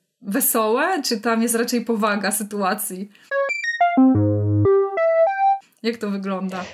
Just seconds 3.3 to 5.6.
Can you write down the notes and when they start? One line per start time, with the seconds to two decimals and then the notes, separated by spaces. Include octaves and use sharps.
3.31 C#5
3.49 D7
3.64 A#6
3.81 F5
3.97 C4
4.15 G#2
4.65 G4
4.97 E5
5.27 G5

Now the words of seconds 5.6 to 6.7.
Jak to wygląda?